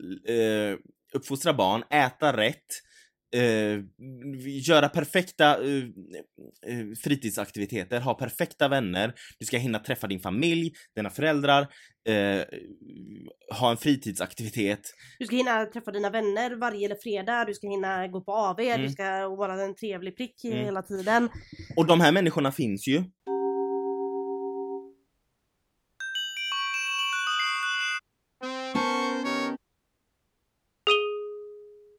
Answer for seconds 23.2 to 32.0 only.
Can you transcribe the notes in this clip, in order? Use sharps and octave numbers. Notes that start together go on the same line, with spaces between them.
C#4 G4 F#5 A#5
G6
F#7
D7
C#6
E7
E7
F#7
F#6
D#6
C7
F#6
E7
C4
B3 C#4 A#4 C5 A5 C#6
D#3 G4 A#4 C#5
G#4 D#6 D#7 G7